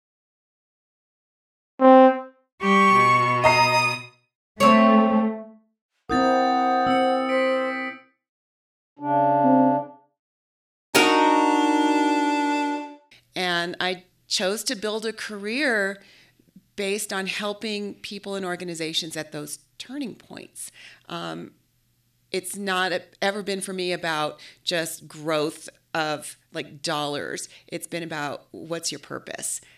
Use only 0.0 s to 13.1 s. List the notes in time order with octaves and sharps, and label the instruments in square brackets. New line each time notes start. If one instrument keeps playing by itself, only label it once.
[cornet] C4
[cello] G3 G4 [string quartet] C#6
[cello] B2
[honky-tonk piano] D#5 A#5 C7 [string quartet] D#6
[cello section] A3 [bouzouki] C4 C#5
[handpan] C4 E4 A#4 [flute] F#5 [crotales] D#6 G6 A6
[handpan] C4 [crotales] E6 C#7
[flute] C5 [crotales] B6 D7
[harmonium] C#3 D4
[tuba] C4
[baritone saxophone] D4 [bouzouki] D#4 F#4 A#4